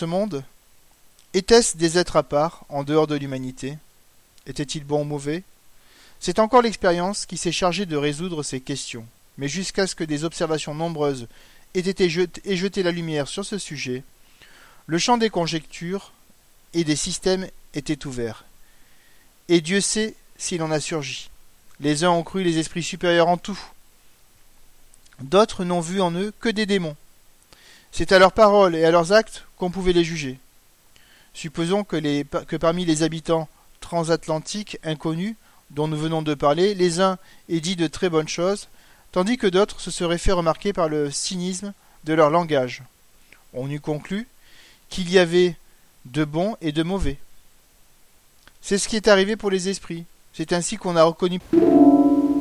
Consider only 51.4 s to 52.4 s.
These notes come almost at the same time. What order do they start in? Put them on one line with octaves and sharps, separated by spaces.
E4 F4 A4 D4 C#4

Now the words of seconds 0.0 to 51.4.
monde? Étaient-ce des êtres à part, en dehors de l'humanité? Étaient-ils bons ou mauvais? C'est encore l'expérience qui s'est chargée de résoudre ces questions, mais jusqu'à ce que des observations nombreuses aient été jeté la lumière sur ce sujet, le champ des conjectures et des systèmes était ouvert. Et Dieu sait s'il en a surgi. Les uns ont cru les esprits supérieurs en tout. D'autres n'ont vu en eux que des démons. C'est à leurs paroles et à leurs actes qu'on pouvait les juger. Supposons que, parmi les habitants transatlantiques inconnus, dont nous venons de parler, les uns aient dit de très bonnes choses, tandis que d'autres se seraient fait remarquer par le cynisme de leur langage. On eût conclu qu'il y avait de bons et de mauvais. C'est ce qui est arrivé pour les esprits. C'est ainsi qu'on a reconnu